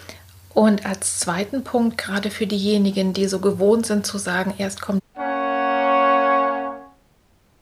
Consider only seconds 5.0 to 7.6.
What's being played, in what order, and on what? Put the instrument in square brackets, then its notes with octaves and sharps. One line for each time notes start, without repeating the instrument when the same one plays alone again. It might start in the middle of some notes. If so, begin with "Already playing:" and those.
[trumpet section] A#3 C#4 C#5 F#5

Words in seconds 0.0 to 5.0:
Und als zweiten Punkt, gerade für diejenigen, die so gewohnt sind zu sagen, erst kommen